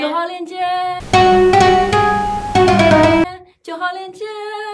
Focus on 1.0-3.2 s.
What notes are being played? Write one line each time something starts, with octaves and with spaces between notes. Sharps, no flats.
F#4
G4
F#4
G#4
F#4
F4
E4
D#4
E4